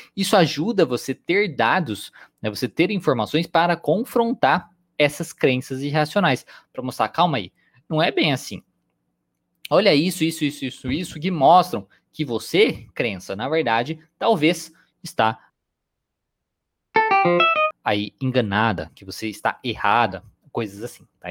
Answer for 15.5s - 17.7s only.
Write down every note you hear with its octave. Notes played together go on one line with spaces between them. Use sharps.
A4
G4
F3
E5
D#5